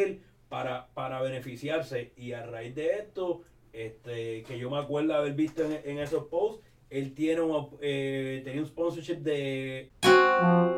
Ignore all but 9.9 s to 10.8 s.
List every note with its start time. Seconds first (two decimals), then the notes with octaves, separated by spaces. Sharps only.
10.03 C4 F#4 G#5
10.41 F3